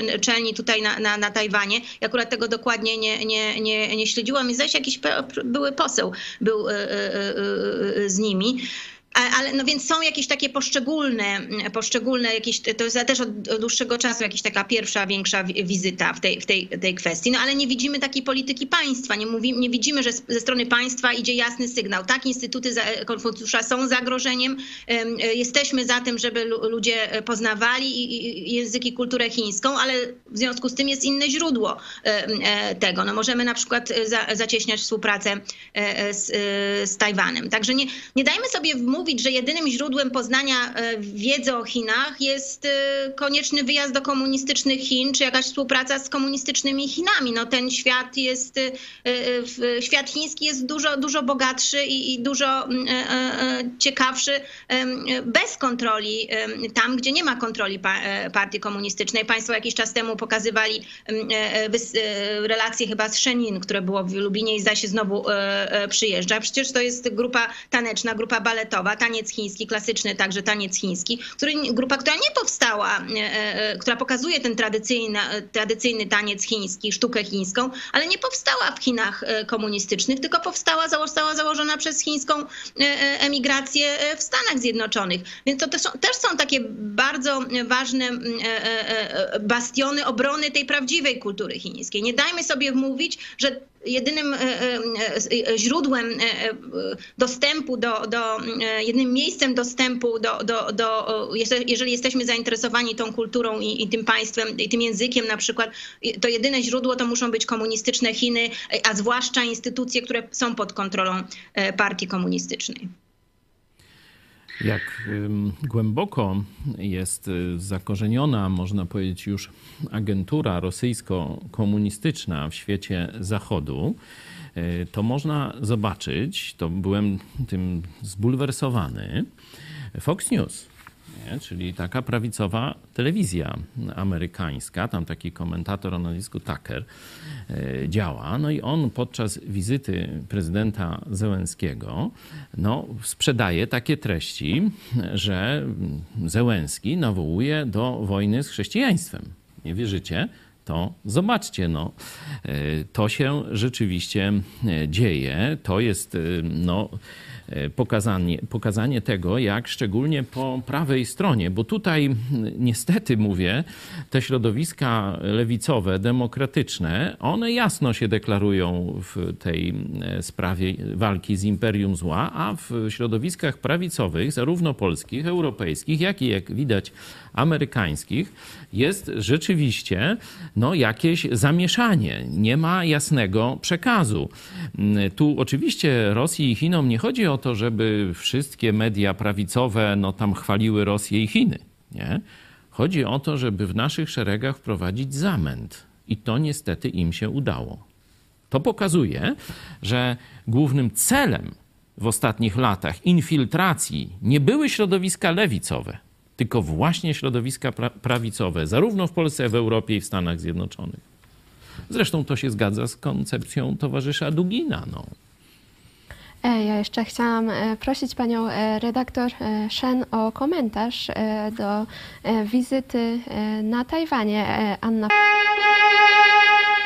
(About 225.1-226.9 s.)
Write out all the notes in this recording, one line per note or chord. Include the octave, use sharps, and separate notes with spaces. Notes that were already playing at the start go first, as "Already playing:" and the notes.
Already playing: G#4
G#4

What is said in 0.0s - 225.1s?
uczelni tutaj na, na, na Tajwanie. Ja akurat tego dokładnie nie, nie, nie, nie śledziłam i zdaje się jakiś były poseł był z nimi ale no więc są jakieś takie poszczególne, poszczególne jakieś, to jest też od dłuższego czasu jakaś taka pierwsza, większa wizyta w tej, w tej, tej kwestii, no ale nie widzimy takiej polityki państwa, nie, mówi, nie widzimy, że ze strony państwa idzie jasny sygnał. Tak, instytuty Konfucjusza są zagrożeniem, jesteśmy za tym, żeby ludzie poznawali języki, kulturę chińską, ale w związku z tym jest inne źródło e, tego. No możemy na przykład za, zacieśniać współpracę e, z, e, z Tajwanem. Także nie, nie dajmy sobie wmówić, mówić, że jedynym źródłem poznania e, wiedzy o Chinach jest e, konieczny wyjazd do komunistycznych Chin, czy jakaś współpraca z komunistycznymi Chinami. No ten świat jest, e, świat chiński jest dużo, dużo bogatszy i, i dużo mm, ciekawszy bez kontroli, tam gdzie nie ma kontroli partii komunistycznej. Państwo jakiś czas temu pokazywali mm, relacje chyba z Szenin, które było w Lubinie i się znowu przyjeżdża. Przecież to jest grupa taneczna, grupa baletowa taniec chiński, klasyczny także taniec chiński, który, grupa, która nie powstała, e, e, która pokazuje ten tradycyjny, tradycyjny taniec chiński, sztukę chińską, ale nie powstała w Chinach e, komunistycznych, tylko powstała, została założona przez chińską emigrację w Stanach Zjednoczonych. Więc to też są, też są takie bardzo ważne bastiony obrony tej prawdziwej kultury chińskiej. Nie dajmy sobie wmówić, że jedynym e, e, e, źródłem dostępu do, do jednym miejscem dostępu do, do, do jeżeli jesteśmy zainteresowani tą kulturą i, i tym państwem, i tym językiem na przykład, to jedyne źródło to muszą być komunistyczne Chiny, a zwłaszcza instytucje, które są pod kontrolą partii komunistycznej. Jak głęboko jest y, zakorzeniona, można powiedzieć, już agentura rosyjsko-komunistyczna w świecie Zachodu, to można zobaczyć, to byłem tym zbulwersowany, Fox News nie? czyli taka prawicowa telewizja amerykańska, tam taki komentator o nazwisku Tucker e, działa. No i on podczas wizyty prezydenta Zełenskiego no, sprzedaje takie treści, że Zełenski nawołuje do wojny z chrześcijaństwem. Nie wierzycie? To zobaczcie, no, e, to się rzeczywiście e, dzieje. To jest no, e, pokazanie, pokazanie tego, jak szczególnie po prawej stronie, bo tutaj niestety mówię, te środowiska lewicowe, demokratyczne, one jasno się deklarują w tej e, sprawie walki z imperium zła, a w środowiskach prawicowych, zarówno polskich, europejskich, jak i jak widać amerykańskich, jest rzeczywiście no, jakieś zamieszanie. Nie ma jasnego przekazu. Tu oczywiście Rosji i Chinom nie chodzi o to, żeby wszystkie media prawicowe no, tam chwaliły Rosję i Chiny. Nie? Chodzi o to, żeby w naszych szeregach wprowadzić zamęt. I to niestety im się udało. To pokazuje, że głównym celem w ostatnich latach infiltracji nie były środowiska lewicowe, tylko właśnie środowiska pra prawicowe, zarówno w Polsce, w Europie i w Stanach Zjednoczonych. Zresztą to się zgadza z koncepcją towarzysza Dugina. No. E, ja jeszcze chciałam e, prosić panią e, redaktor Shen o komentarz do wizyty na Tajwanie. Anna